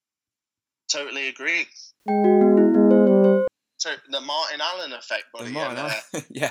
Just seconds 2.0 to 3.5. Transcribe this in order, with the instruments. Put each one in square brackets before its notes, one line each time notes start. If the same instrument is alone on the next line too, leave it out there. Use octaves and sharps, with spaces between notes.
[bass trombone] G#3 [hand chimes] G5
[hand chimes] F#4
B3
E4
[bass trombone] G#3 [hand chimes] B3
[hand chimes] C5
[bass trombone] G3 [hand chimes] C5
[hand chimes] C5